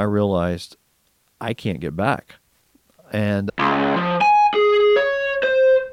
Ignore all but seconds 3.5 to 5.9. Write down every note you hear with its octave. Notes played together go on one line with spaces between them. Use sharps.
C#2
F3
G#5
G#4
C#5
C5